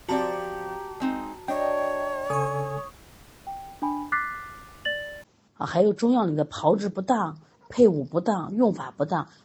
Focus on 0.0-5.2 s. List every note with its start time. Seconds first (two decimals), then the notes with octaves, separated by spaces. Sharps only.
0.09 F3 C4 F#4 G4 D5 A5 A#5
1.00 G#3 C4 D#4
1.48 D4 C#5 D#5 G5
2.30 C#3 A4 G#5 C#6 D#6
3.47 G5
3.82 D4 G5 G#5 B5
4.12 D6 F6 F#6 A6 B6 C7
4.85 D5 A6 F#7